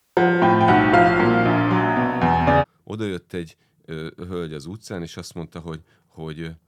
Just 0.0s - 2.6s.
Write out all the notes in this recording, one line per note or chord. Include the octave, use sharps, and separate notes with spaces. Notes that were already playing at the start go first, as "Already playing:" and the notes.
F3 F#5
A2 G5
G5
B1 F#5
F3 F5
A#2
A#1
F#3
B2
E2
C#3 D5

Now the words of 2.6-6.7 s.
oda jött egy ö, hölgy az utcán, és azt mondta, hogy, hogy ö,